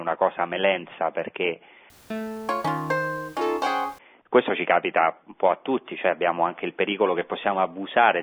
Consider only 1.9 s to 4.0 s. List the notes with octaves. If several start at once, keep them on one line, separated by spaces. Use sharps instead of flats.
A3
F4 C#5
D#3 C#4 F4
C5
C#4 D#4 F4 A4
C#4 G#4 C5 F#5 G5